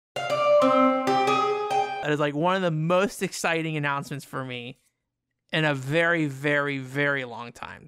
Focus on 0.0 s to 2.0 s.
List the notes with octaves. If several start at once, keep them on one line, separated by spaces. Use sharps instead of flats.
F5
D5
C4
G4
G#4
G5